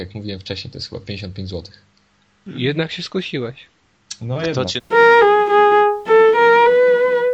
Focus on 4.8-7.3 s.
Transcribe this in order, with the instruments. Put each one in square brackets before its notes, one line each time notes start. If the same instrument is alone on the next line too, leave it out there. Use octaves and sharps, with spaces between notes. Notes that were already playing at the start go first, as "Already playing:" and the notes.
[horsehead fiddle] A#4
G#4
G#4
A4
A#4
B4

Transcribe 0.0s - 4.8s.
jak mówiłem wcześniej, to jest chyba 55 zł. Jednak się skusiłeś. No Kto jednak. ci